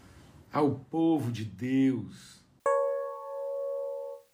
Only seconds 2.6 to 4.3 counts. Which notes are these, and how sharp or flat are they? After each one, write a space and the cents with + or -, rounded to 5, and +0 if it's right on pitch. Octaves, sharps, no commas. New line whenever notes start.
A#4 +45 C#5 +0 A5 +0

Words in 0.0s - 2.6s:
ao povo de Deus,